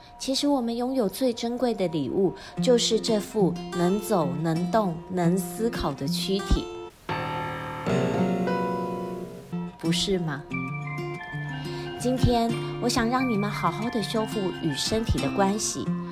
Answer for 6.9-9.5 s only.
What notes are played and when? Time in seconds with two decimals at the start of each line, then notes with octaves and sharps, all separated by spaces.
7.09 D#1 G#1 A5
7.87 A#1 C3 F#3
8.14 F#3 F4
8.47 B4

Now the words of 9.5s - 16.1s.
不是吗？今天我想让你们好好的修复与身体的关系，